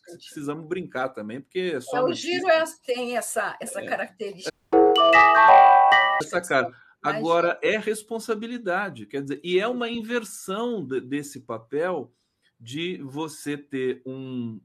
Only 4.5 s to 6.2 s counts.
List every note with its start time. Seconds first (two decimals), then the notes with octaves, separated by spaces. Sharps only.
4.72 E4 G#4 A#4 C5 F#5
4.96 E5 D6 F#7
5.13 G#5 D6 D#6 A#6 B6 E7
5.35 A5 C#6 G6
5.48 C#5 D#5 F#5 G5 B5 C#6
5.92 D6 A#6 B6 F#7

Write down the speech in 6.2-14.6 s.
Essa cara. Agora é responsabilidade, quer dizer, e é uma inversão de, desse papel de você ter um,